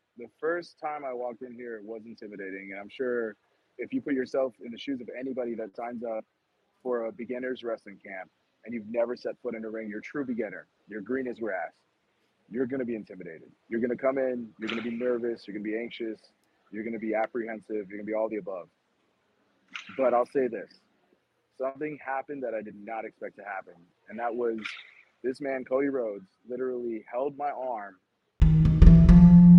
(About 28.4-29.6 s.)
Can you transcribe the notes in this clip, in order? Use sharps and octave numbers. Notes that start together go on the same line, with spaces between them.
D#3
D#3
D#3
E3
F3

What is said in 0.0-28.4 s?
the first time I walked in here, it was intimidating, and I'm sure if you put yourself in the shoes of anybody that signs up for a beginner's wrestling camp and you've never set foot in a ring, you're a true beginner. You're green as grass. You're going to be intimidated. You're going to come in. You're going to be nervous. You're going to be anxious. You're going to be apprehensive. You're going to be all the above. But I'll say this: something happened that I did not expect to happen, and that was this man, Cody Rhodes, literally held my arm